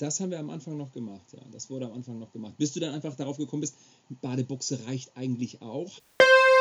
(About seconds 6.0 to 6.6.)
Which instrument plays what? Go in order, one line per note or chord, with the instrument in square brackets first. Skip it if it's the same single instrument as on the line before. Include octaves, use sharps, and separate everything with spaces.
[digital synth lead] C5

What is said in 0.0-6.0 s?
das haben wir am Anfang noch gemacht, ja. Das wurde am Anfang noch gemacht. Bis du dann einfach darauf gekommen bist, Badebuchse reicht eigentlich auch.